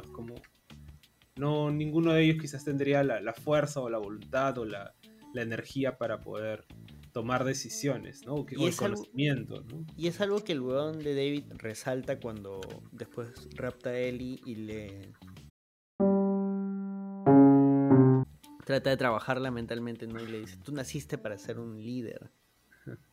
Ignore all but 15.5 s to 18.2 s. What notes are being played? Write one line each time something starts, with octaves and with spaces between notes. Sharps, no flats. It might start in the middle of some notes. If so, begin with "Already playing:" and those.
G3
C#3
C3